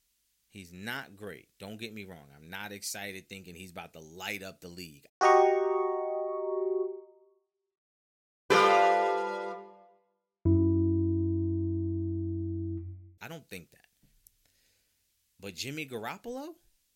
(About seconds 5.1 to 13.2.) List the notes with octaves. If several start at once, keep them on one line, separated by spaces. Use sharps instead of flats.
F#4 G4 D#5 A#5 C#6
G3 F4 G4 A4 B4 C5
F#2 E4